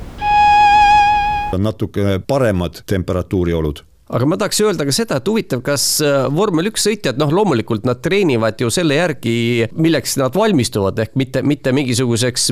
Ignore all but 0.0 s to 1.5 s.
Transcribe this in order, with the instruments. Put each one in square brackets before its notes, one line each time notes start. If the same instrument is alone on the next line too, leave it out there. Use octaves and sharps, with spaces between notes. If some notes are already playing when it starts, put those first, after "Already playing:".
[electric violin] G#5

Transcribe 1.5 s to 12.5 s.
on natuke parem paremad temperatuuriolud. Aga ma tahaks öelda ka seda, et huvitav, kas äh, vormel üks sõitjad, noh, loomulikult nad treenivad ju selle järgi, milleks nad valmistuvad, ehk mitte, mitte mingisuguseks